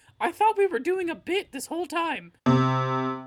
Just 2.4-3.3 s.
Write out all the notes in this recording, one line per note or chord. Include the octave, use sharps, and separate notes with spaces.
C3